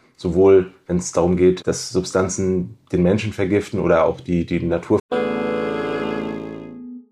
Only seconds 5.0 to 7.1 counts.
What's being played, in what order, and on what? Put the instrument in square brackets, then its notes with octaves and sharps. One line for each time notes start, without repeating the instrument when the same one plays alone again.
[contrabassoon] A1 [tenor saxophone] D3 [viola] A3 G#4 [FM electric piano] B3